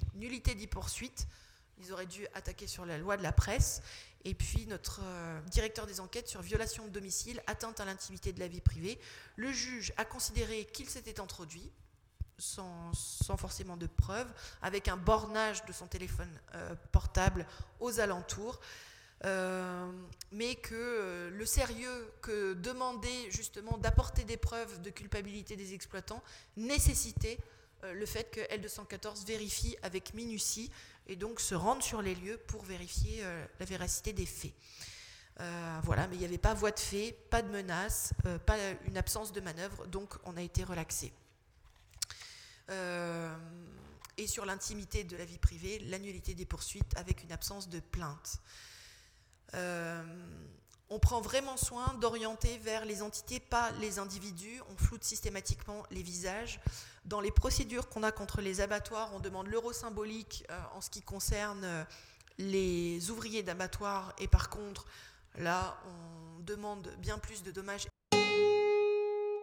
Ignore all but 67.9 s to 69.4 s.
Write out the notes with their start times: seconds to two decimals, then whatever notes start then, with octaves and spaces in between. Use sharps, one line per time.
68.12 G#4